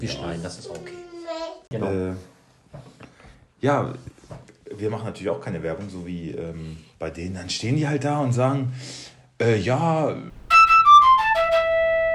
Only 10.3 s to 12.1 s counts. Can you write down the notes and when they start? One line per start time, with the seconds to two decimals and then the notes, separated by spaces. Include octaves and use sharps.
10.50 E6
10.67 E6
10.85 D6
11.02 C6
11.18 A5
11.35 E5
11.52 E5